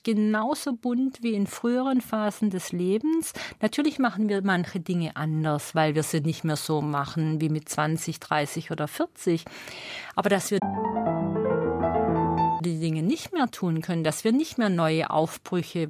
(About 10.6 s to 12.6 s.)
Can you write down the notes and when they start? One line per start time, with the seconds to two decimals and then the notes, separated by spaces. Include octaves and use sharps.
10.62 G2 G5
10.74 A3 A5
10.85 A#5
10.92 A1 F5
11.06 E3 E5
11.20 G2
11.35 A3
11.45 C5
11.50 E3 A#4
11.61 E2 A#4
11.80 E2 E5
11.94 A3 F5
12.08 E3
12.16 A5
12.23 E2
12.38 A5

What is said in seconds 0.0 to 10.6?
genauso bunt wie in früheren Phasen des Lebens. Natürlich machen wir manche Dinge anders, weil wir sie nicht mehr so machen wie mit 20, 30 oder 40. Aber dass wir